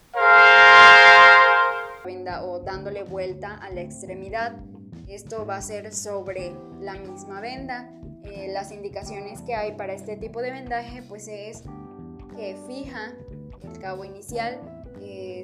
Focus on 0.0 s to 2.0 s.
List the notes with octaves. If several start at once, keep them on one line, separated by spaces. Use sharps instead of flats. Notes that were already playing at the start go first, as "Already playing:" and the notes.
G#4 A#4 C5 F5